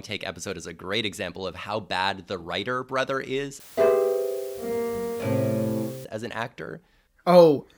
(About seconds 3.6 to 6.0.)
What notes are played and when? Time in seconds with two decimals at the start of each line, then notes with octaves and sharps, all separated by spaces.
3.77 G4 G#4 B4 C5 E5
4.59 A#3
5.20 A2 C3 C#4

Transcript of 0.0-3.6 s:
take episode is a great example of how bad the writer brother is